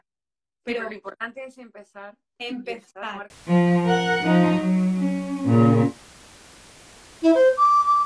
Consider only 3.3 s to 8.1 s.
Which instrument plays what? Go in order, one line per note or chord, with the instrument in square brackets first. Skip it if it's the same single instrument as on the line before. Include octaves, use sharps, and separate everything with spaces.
[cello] F3
A#4 F#5
F3 D#4
F#3
C#4
A#2 C#3
[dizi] E4
C5
D6
D6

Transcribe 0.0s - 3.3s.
mí. Pero, lo importante es empezar, empezar. a tomar